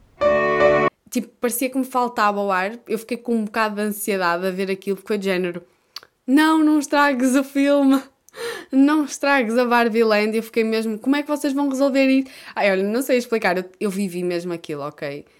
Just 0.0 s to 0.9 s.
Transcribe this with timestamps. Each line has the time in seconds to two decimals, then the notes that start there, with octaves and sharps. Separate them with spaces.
0.21 D3 A3 F#4 D5
0.60 D5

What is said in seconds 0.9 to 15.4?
Tipo, parecia que me faltava o ar. Eu fiquei com um bocado de ansiedade a ver aquilo, porque foi género: Não, não estragues o filme não estragues a Barbie Land. Eu fiquei mesmo, como é que vocês vão resolver isso? Ai, olha, não sei explicar, eu, eu vivi mesmo aquilo, ok?